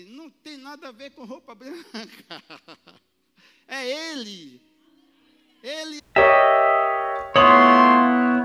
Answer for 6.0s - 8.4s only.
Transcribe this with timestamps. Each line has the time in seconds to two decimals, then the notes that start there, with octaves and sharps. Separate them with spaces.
6.16 G4 A#4 C#5 D#5 E5
7.36 A3 B3 E4 F4 C#5 C6 D#6 F#7